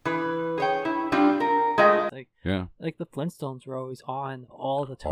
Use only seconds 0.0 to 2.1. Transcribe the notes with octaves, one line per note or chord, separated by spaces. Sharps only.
E3 B4
G#4 C#5 G5
E4
G3 C4 D4 F4
A#4
G#3 A3 F4 D#5 G5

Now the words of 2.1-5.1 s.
Like, Yeah, like the Flintstones were always on all the time.